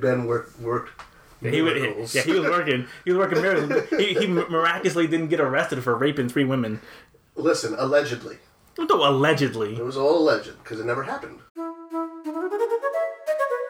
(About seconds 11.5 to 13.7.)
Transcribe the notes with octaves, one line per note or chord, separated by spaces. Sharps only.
E4
E4
D#4
E4
F#4
G#4
A#4
A#4
C#5
E5
D#5
C#5
B4